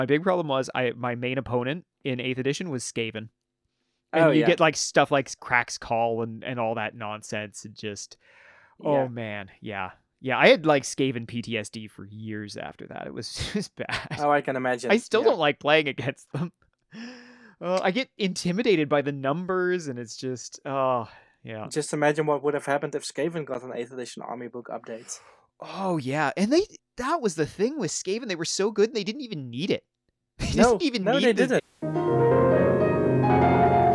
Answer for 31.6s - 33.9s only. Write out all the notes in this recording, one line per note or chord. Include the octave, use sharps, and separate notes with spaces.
D#3 D#4
F4
C3 A#4
A#4
F2 C5
D#5
F#3 C#5
D#3 D#5
C3
G#5
F2 F#5
F5
F#3 F#5
F5
A#2